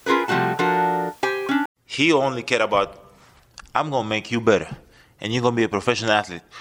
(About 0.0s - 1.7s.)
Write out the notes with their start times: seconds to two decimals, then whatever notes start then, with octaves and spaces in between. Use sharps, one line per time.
0.06 C#4 F4 G#4 A#4 B4
0.28 C3 F3 G3 A3 F#4 A5
0.59 F3 D4 F#4 A4 A#4
1.23 G4 C5 G#5
1.49 C#4 D4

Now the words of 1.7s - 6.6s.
He only cared about, I'm going to make you better, and you're going to be a professional athlete.